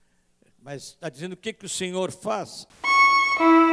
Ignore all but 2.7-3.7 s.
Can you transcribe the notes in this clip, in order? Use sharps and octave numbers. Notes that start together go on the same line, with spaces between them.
C#6
E4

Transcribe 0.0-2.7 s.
Mas está dizendo o que, que o Senhor faz?